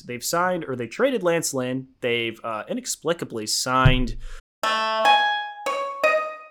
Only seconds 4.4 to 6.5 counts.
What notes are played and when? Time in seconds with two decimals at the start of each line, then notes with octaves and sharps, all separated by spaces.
4.63 A3
5.05 G#5
5.66 C#5
6.03 D#5